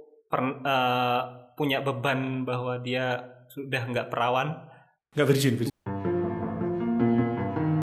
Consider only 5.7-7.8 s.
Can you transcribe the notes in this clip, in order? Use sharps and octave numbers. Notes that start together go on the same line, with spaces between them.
G2
F3
A1
A1
F3
A#3
A#2
A#2
G2
D#3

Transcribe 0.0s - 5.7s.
per- uh, punya beban bahwa dia sudah nggak perawan, Nggak virgin, virgin.